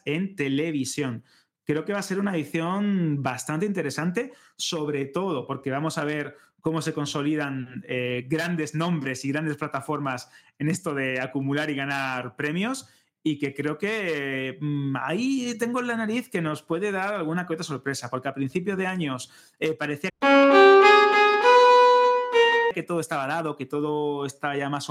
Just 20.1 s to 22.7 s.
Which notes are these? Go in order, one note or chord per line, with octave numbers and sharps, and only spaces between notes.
C#4
G4
G#4
G#4
B4
A#4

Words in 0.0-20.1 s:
en televisión. Creo que va a ser una edición bastante interesante, sobre todo porque vamos a ver cómo se consolidan eh, grandes nombres y grandes plataformas en esto de acumular y ganar premios y que creo que mm, ahí tengo en la nariz que nos puede dar alguna que sorpresa, porque a principio de años eh, parecía